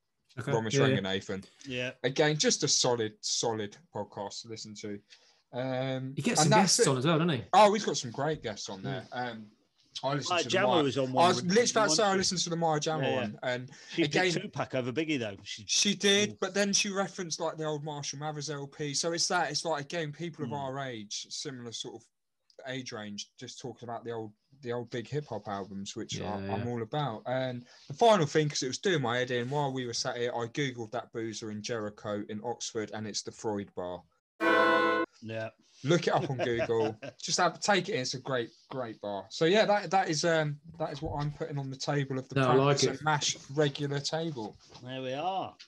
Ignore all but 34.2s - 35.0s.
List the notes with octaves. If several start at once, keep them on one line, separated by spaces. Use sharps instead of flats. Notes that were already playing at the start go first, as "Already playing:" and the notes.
G#2 D3 A3 E4 B4 C5